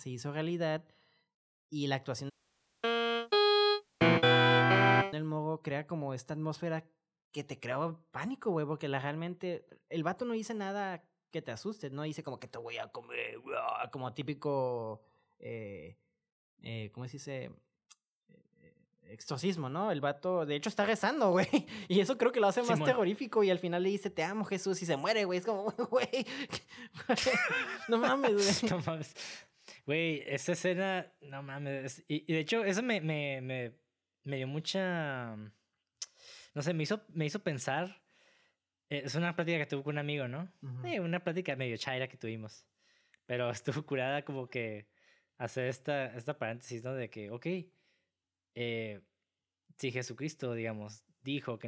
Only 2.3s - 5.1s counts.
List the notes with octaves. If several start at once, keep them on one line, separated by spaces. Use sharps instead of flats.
A#3
G#4
B2 E3 F3 A#3
B2 E4 B4 G5
G3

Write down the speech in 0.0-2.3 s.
se hizo realidad, y la actuación